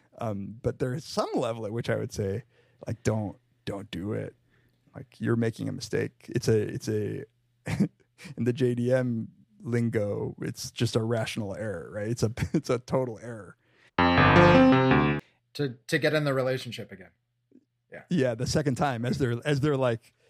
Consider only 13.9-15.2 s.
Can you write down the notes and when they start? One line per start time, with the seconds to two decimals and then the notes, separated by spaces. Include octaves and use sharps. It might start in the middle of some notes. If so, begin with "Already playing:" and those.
13.98 F2
14.17 G1
14.36 F3
14.54 C4
14.72 C3
14.91 D2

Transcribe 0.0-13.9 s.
Um, but there is some level at which I would say, like, don't don't do it. Like you're making a mistake. It's a it's a in the JDM lingo, it's just a rational error, right? It's a it's a total error.